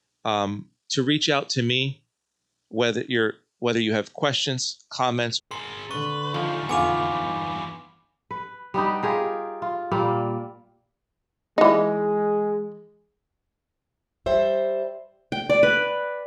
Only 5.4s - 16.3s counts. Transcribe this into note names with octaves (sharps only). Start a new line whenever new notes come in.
G#4 A#4 C6
D3 B4 C#6
E2 F3 D#4
F2 D3 B3 F4 G#5 D6 F7
G2
B4
G3 B3 D#4 G4
F4 G4 G#4 A#4
F4
A#2 G3 A#3
E3 G#3 D#4
G3 C5 E5
G5
D5
B4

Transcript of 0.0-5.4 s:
um, to reach out to me, whether you're whether you have questions, comments,